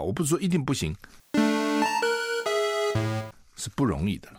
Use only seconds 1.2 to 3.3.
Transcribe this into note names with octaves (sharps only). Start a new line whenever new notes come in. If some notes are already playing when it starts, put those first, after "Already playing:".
A3 D4
A5 A#5
A#4 F#6
G#4 E5
A2